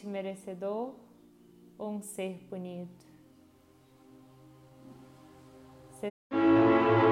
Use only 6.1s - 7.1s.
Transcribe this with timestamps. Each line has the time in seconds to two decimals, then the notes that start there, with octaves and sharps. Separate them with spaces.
6.32 A2 C#4 E4 A4
6.56 A#2
6.81 A#2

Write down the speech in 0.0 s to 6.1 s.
merecedor ou um ser punido? Você